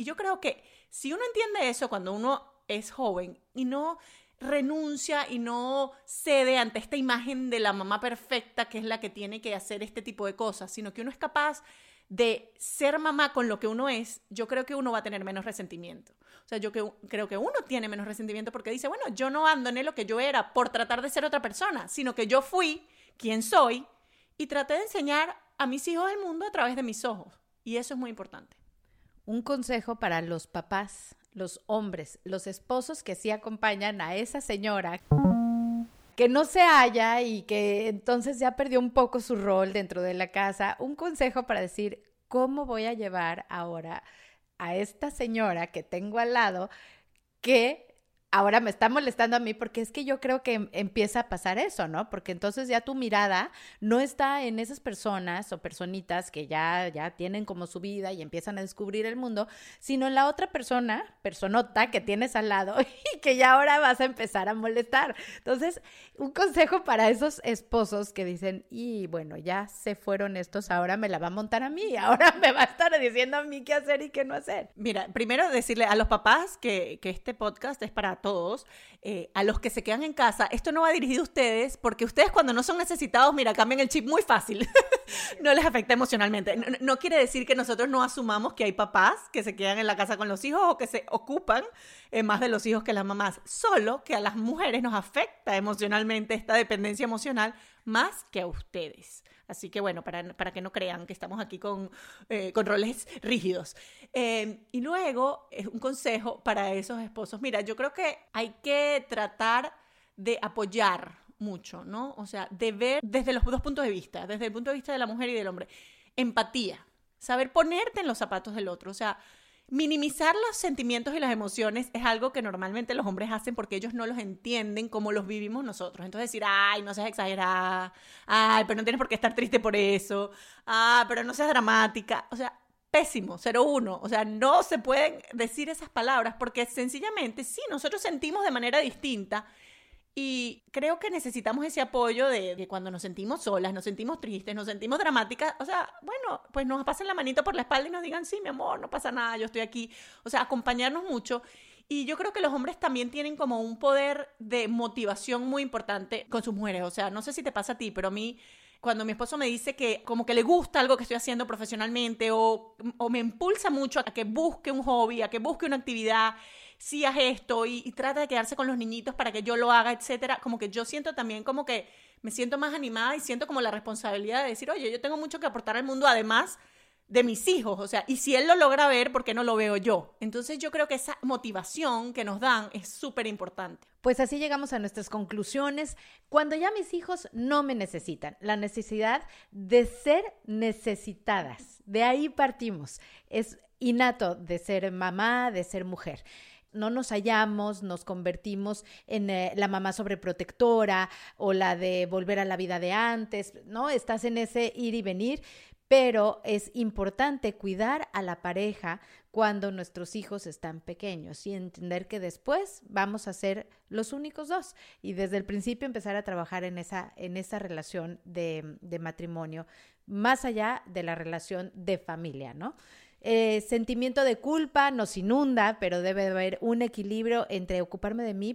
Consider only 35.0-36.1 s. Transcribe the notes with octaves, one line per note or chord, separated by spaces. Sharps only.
D3
C#4
F#3
A#3